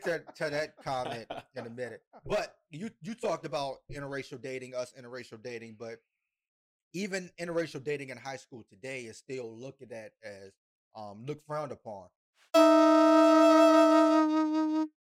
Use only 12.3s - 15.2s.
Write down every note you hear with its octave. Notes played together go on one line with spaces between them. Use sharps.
D#4 E5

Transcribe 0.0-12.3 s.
to, to that comment in a minute. But you you talked about interracial dating, us interracial dating, but even interracial dating in high school today is still looked at as um looked frowned upon